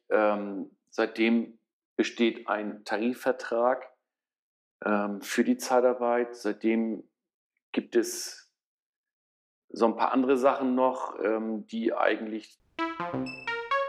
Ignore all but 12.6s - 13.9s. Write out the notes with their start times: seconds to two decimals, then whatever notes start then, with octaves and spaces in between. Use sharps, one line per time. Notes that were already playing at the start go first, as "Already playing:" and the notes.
12.79 E4
13.00 F3
13.13 C2
13.26 E7
13.47 A#4
13.71 C#5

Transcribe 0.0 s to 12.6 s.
ähm, seitdem besteht ein Tarifvertrag ähm, für die Zeitarbeit. Seitdem gibt es so ein paar andere Sachen noch, ähm, die eigentlich